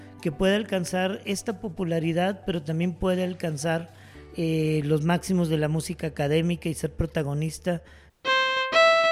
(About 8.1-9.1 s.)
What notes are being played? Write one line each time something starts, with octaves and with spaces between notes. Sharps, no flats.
C5
E5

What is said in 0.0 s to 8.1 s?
que puede alcanzar esta popularidad, pero también puede alcanzar eh, los máximos de la música académica y ser protagonista